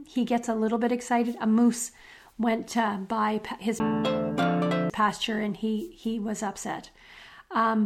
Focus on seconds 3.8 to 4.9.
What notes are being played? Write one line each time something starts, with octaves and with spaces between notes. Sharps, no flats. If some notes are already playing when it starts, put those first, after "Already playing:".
Already playing: E2 D3 A3
C5 E5
D3 F3 C4 D5 F5
D5
C5 E5